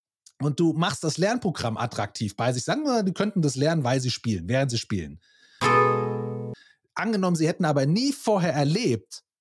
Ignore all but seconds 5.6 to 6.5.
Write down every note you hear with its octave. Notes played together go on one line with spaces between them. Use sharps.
B2 G#3 A4 D#5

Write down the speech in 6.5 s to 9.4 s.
Angenommen, sie hätten aber nie vorher erlebt,